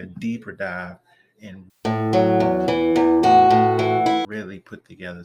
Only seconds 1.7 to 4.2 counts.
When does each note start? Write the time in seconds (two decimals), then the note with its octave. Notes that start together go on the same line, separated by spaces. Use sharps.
1.85 A2
2.13 F#3
2.40 E2
2.68 E3
2.96 E2
3.23 A2 F#4
3.50 A2
3.79 E3
4.06 E4